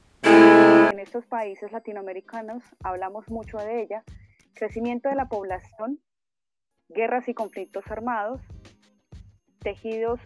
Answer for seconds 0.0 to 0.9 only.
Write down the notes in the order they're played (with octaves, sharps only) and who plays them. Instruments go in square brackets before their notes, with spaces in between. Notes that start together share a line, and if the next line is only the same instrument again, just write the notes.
[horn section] C3 G#3 A3 [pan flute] E4